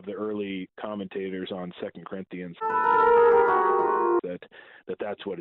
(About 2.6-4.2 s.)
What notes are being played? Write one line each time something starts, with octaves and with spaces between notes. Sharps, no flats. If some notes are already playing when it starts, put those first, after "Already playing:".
Already playing: A4
B4
A#4
A4
A#4
G#4
G4
F#4
F4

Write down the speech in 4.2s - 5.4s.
that that that's what